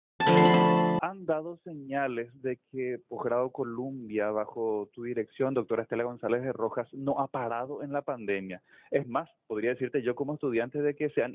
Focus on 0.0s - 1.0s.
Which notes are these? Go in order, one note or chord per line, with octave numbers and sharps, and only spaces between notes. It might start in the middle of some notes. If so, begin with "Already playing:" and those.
A5
D3 F3 A3 B5
C6
B5
A5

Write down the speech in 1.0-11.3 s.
han dado señales de que Posgrado Columbia, bajo tu dirección, doctora Estela González de Rojas, no ha parado en la pandemia. Es más, podría decirte yo como estudiante de que se han